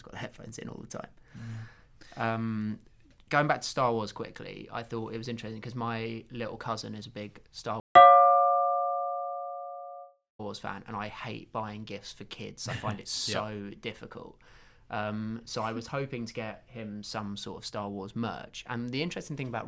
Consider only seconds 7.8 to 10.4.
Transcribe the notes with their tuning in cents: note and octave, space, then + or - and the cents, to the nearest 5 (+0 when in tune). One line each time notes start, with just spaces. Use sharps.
C#5 +5 F5 +25 D6 +20